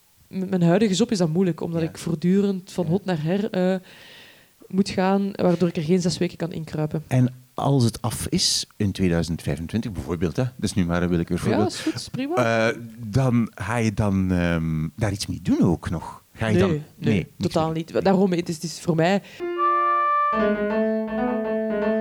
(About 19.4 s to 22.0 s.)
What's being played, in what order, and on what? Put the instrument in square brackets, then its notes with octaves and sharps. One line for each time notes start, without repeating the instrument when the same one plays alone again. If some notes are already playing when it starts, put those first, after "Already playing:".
Already playing: [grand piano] F4
[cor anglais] D5
[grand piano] A3
G#3
G#3
A3
A3
B3
A3
A3
G#3
A3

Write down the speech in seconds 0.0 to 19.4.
met mijn huidige job is dat moeilijk, omdat Ja. ik voortdurend van hot naar her eh, moet gaan, waardoor ik er geen zes weken kan inkruipen. En als het af is, in 2025 bijvoorbeeld, hè, dat is nu maar een willekeur Ja, voorbeeld, is goed, prima. eh, dan ga je dan ehm, daar iets mee doen ook nog? Ga je nee, dan... nee, niks totaal niet. Daarom, het is, het is voor mij,